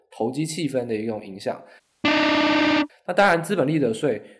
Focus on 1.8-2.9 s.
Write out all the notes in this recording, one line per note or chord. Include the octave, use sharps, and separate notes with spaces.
D4 D#4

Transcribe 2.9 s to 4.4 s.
那当然资本利得税